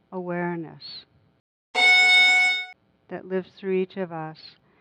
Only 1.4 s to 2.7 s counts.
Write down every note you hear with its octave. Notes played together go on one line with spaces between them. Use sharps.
F#5